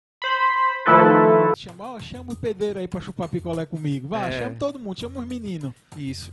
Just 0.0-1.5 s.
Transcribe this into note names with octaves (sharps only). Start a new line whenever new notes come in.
C5 B5
D#3 F3 A3 E4 A4 B4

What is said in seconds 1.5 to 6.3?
chamando, ó, chama o pedreiro aí pra chupar picolé comigo. Vai, É. chama todo mundo, chama os meninos. Isso.